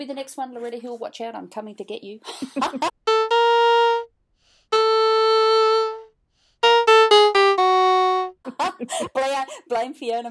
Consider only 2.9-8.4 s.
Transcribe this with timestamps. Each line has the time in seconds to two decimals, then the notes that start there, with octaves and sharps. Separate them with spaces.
3.07 A4
3.31 A#4
4.73 A4
6.63 A#4
6.87 A4
7.11 G#4
7.35 G4
7.58 F#4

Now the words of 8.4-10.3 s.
blame, blame, Fiona